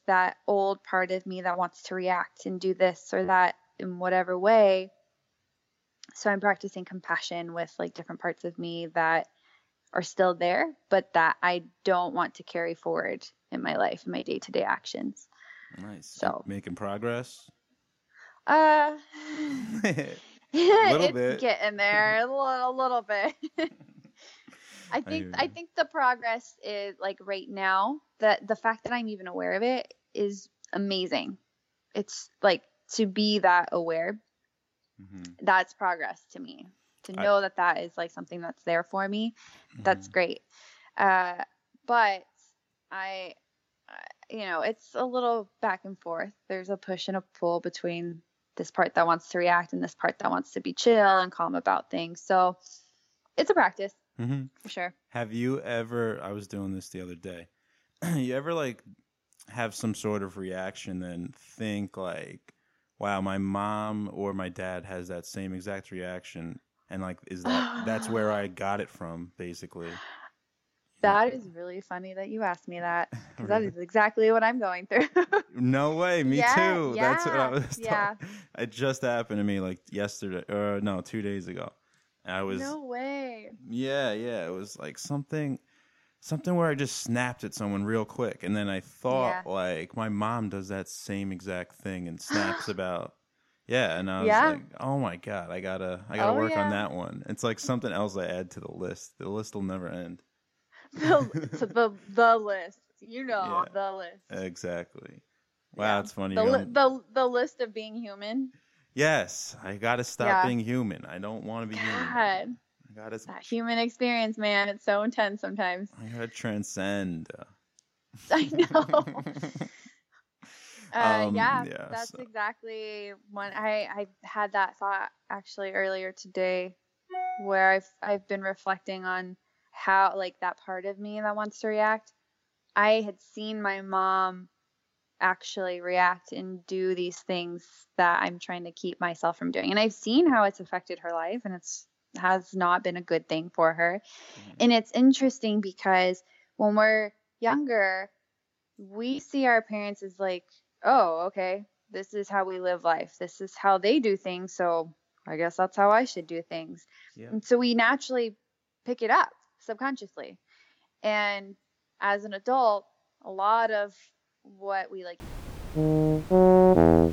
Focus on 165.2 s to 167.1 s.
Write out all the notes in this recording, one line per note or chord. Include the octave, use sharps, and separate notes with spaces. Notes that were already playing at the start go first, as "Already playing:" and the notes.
D#3
F#3
E2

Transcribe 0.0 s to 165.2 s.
that old part of me that wants to react and do this or that in whatever way. So I'm practicing compassion with like different parts of me that are still there, but that I don't want to carry forward in my life, in my day to day actions. Nice. So- making progress. Uh, Little it's bit. getting there a little, a little bit. I think hear I, think the progress is like right now that the fact that I'm even aware of it is amazing. It's like to be that aware. Mhm. That's progress to me. To I- know that that is like something that's there for me. That's Mhm. great. Uh, but I, I- you know, it's a little back and forth. There's a push and a pull between this part that wants to react and this part that wants to be chill and calm about things. So it's a practice Mhm. for sure. Have you ever? I was doing this the other day. you ever like have some sort of reaction, then think like, "Wow, my mom or my dad has that same exact reaction," and like, is that that's where I got it from, basically? That is really funny that you asked me that because that is exactly what I'm going through. No way, me Yeah, too. That's what I yeah, was. yeah. talking- It just happened to me like yesterday, or no, two days ago. I was no way. Yeah, yeah. It was like something something where I just snapped at someone real quick and then I thought Yeah. like my mom does that same exact thing and snaps about Yeah, and I was Yeah. like, "Oh my god, I got to I got to Oh, work on that one." It's like something else I add to the list. The list will never end. The, the the list, you know, Yeah. the list. Exactly. Wow, Yeah. it's funny. The, li- the the list of being human. yes, I got to stop Yeah. being human. I don't want to be human. I got to that human experience, man, it's so intense sometimes. I got to transcend. I know. Uh, Um, yeah, yeah, that's so- exactly when I I had that thought actually earlier today, where I've I've been reflecting on how like that part of me that wants to react. I had seen my mom actually react and do these things that I'm trying to keep myself from doing, and I've seen how it's affected her life, and it's has not been a good thing for her. Mm-hmm. And it's interesting because when we're younger, we see our parents as like, oh, okay, this is how we live life. This is how they do things. So I guess that's how I should do things. Yeah. And so we naturally pick it up subconsciously. And as an adult, a lot of what we like